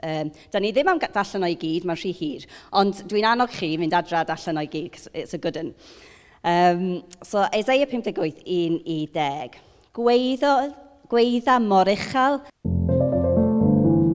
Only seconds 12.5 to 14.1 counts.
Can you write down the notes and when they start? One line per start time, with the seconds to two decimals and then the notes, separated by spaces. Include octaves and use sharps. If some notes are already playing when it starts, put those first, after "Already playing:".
12.65 F1
12.89 C3 C5
13.00 D5
13.12 F2 D5
13.24 C5
13.36 A3
13.60 G1
13.84 E3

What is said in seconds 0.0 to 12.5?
Um, da ni ddim am dallan o'i gyd, mae'n rhy hir, ond dwi'n annog chi fynd adra dallan o'i gyd, it's a good one. Um, so Isaiah 58, 1 i 10. Gweiddo, gweidda mor uchel